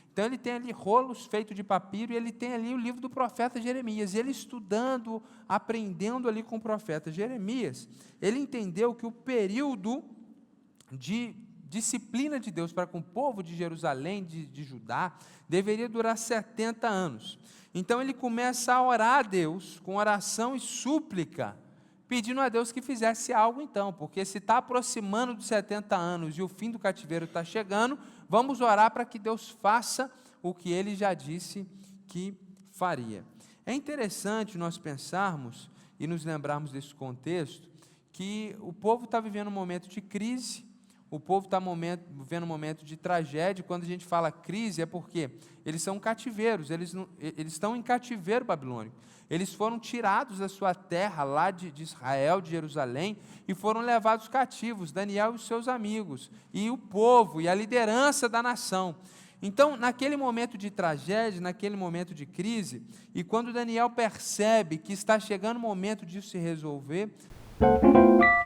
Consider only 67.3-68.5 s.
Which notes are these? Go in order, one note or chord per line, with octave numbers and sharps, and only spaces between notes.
C#2 A#3 A4 C5 F#5
A3 C4 C#4 F4
A3 B3 E4 F4 C5 G5
F5 D6 B6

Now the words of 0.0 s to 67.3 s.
Então ele tem ali rolos feitos de papiro e ele tem ali o livro do profeta Jeremias. Ele estudando, aprendendo ali com o profeta Jeremias, ele entendeu que o período de disciplina de Deus para com o povo de Jerusalém, de, de Judá, deveria durar 70 anos. Então ele começa a orar a Deus com oração e súplica, pedindo a Deus que fizesse algo então, porque se está aproximando dos 70 anos e o fim do cativeiro está chegando, vamos orar para que Deus faça o que ele já disse que faria. É interessante nós pensarmos e nos lembrarmos desse contexto que o povo está vivendo um momento de crise, o povo está vivendo um momento de tragédia. Quando a gente fala crise, é porque eles são cativeiros, eles, eles estão em cativeiro babilônico. Eles foram tirados da sua terra, lá de, de Israel, de Jerusalém, e foram levados cativos, Daniel e os seus amigos, e o povo, e a liderança da nação. Então, naquele momento de tragédia, naquele momento de crise, e quando Daniel percebe que está chegando o momento disso se resolver,